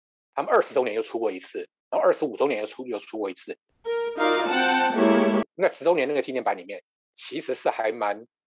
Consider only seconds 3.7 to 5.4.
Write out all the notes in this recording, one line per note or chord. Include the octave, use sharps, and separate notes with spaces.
A#4
D#4 F4 F#4 A#4 D5 F5
C4 F#5 G5 A5
G#3 A#3 E4 G4 A4 C#5